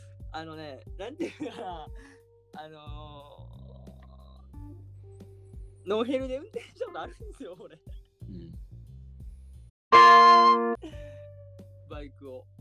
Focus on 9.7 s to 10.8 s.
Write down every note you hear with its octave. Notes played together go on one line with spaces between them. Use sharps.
A#3 F4 C6